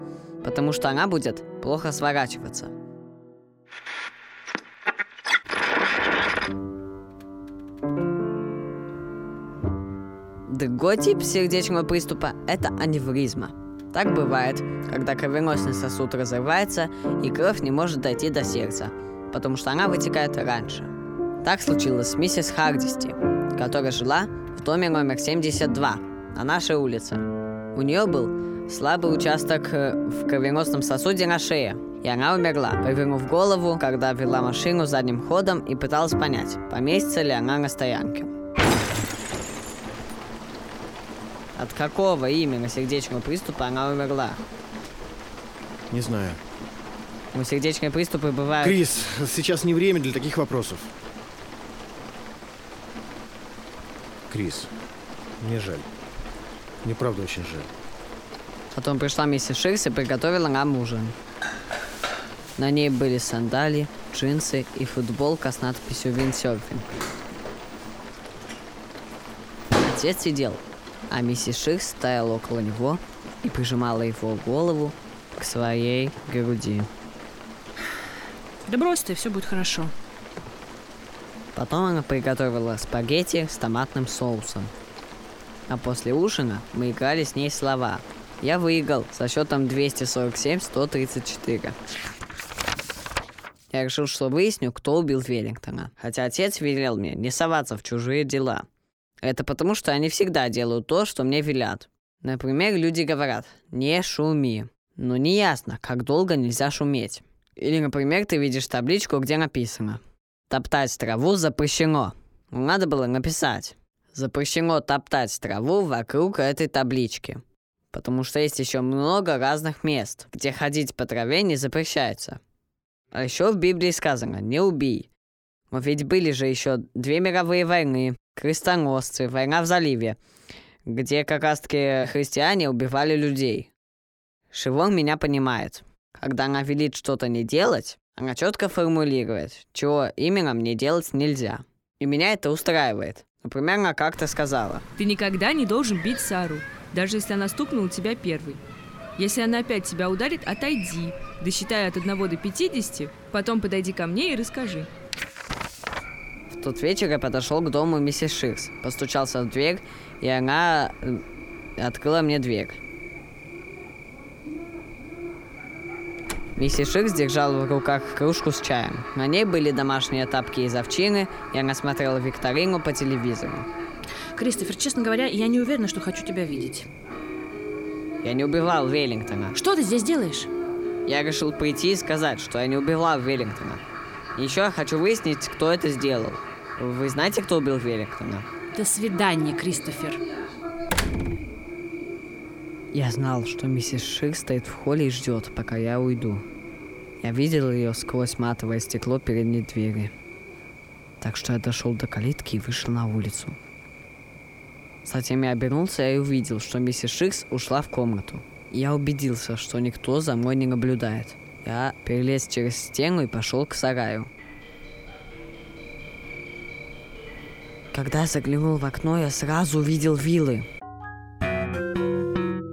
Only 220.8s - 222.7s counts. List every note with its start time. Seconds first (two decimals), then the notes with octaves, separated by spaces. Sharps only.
220.81 D2 G#2
221.00 G#5 D#6 G#6
221.41 F2 B2 F#3 F#4 E5 F#6
221.74 F4 C5
221.95 G2 C#3 F#3 F4 B4
222.35 F#3 E4